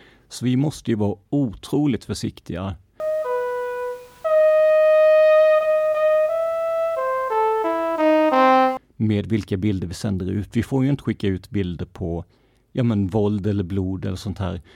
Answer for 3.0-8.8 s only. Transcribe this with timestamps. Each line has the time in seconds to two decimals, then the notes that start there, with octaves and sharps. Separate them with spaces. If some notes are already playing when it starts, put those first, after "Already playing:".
Already playing: D#5
3.25 B4
4.26 D#5
5.61 D#5
5.95 D#5
6.29 E5
6.97 C5
7.30 A4
7.64 E4
7.98 D#4
8.32 C4